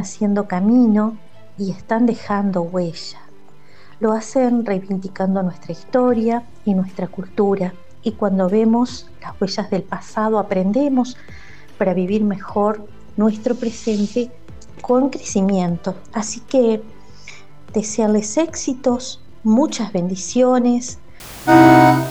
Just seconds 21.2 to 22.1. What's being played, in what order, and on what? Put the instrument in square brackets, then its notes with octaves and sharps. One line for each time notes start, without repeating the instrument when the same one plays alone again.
[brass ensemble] C3 E4 [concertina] D#4 F#5